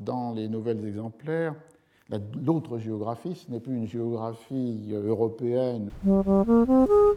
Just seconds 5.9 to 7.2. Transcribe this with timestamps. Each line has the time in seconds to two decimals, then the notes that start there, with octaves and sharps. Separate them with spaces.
6.03 G3
6.25 G3
6.46 A#3
6.67 C4
6.88 G#4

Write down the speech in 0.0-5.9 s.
dans les nouvelles exemplaires, l'autre géographie, ce n'est plus une géographie européenne